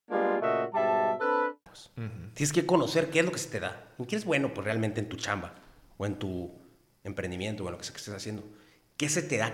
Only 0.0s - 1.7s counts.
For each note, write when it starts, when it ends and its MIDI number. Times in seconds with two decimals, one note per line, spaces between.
0.10 0.36 55
0.10 0.36 56
0.10 0.36 58
0.10 0.36 59
0.10 0.36 62
0.10 0.36 65
0.41 0.64 46
0.41 0.64 49
0.41 0.64 57
0.41 0.64 66
0.41 0.64 75
0.41 0.64 76
0.74 1.13 44
0.74 1.13 47
0.74 1.13 55
0.74 1.13 76
0.74 1.13 81
1.20 1.47 60
1.20 1.47 62
1.20 1.47 69
1.20 1.47 71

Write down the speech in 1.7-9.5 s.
pues. Tienes que conocer qué es lo que se te da. ¿En qué eres bueno, pues, realmente en tu chamba? O en tu emprendimiento, o en lo que sea que estés haciendo. ¿Qué se te da?